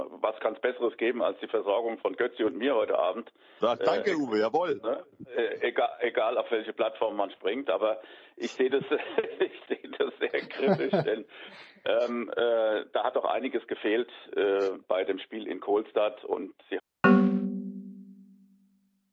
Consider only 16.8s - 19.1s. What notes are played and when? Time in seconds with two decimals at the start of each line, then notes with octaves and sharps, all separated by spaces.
17.04 F#3 G3 A#3 B3 G4 B4